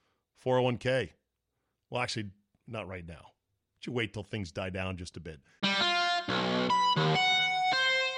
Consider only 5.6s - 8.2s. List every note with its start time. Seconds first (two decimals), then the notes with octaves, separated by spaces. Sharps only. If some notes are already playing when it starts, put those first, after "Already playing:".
5.63 G3
5.80 F4
6.29 B1
6.70 B5
6.97 D#2
7.16 F#5
7.72 C5